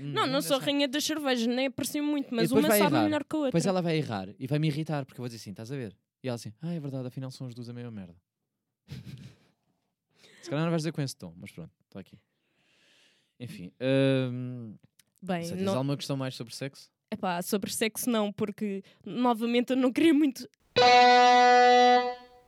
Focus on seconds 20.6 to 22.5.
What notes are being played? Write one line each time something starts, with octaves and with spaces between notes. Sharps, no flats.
B4 F#5